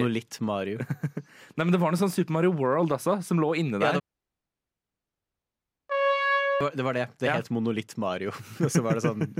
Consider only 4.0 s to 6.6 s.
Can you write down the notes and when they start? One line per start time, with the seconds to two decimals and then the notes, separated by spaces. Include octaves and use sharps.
5.91 C#5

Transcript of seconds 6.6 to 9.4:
det var det. Var det. det Ja. het Monolitt Mario. Og så var det sånn